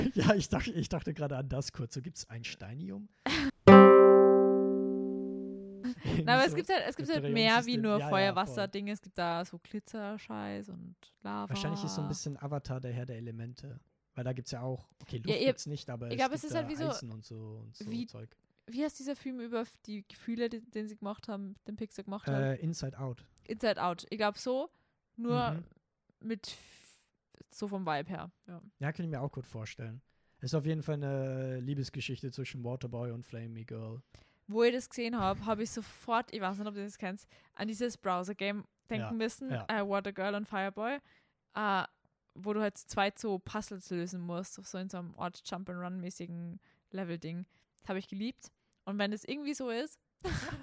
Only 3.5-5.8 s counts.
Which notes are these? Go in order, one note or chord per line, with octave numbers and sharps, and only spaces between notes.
G3 C4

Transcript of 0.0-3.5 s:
ja, ich dachte, ich dachte gerade an das kurz. So gibt es ein Steinium?